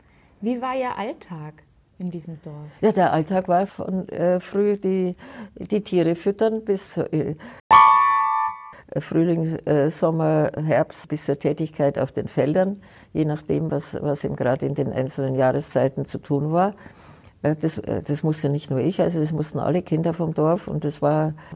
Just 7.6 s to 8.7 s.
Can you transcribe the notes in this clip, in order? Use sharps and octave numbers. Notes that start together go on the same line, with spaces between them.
A5 B5 C#6 D6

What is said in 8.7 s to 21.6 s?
Frühling, äh, Sommer, Herbst bis zur Tätigkeit auf den Feldern, je nachdem, was, was ihm gerade in den einzelnen Jahreszeiten zu tun war. Äh, das, äh, das musste nicht nur ich, also das mussten alle Kinder vom Dorf und das war,